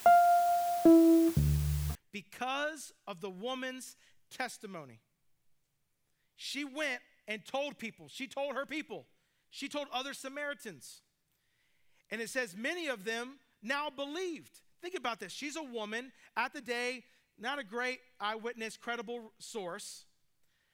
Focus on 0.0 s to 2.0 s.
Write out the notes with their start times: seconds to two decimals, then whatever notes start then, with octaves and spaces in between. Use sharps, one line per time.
0.06 F5
0.85 E4
1.37 D2